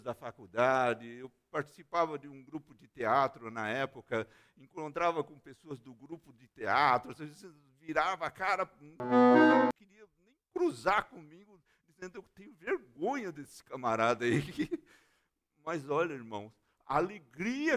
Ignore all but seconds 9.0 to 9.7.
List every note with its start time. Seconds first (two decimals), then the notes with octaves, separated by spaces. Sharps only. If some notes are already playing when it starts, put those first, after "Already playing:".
Already playing: B2
9.11 B3
9.34 B2 D#4
9.49 C4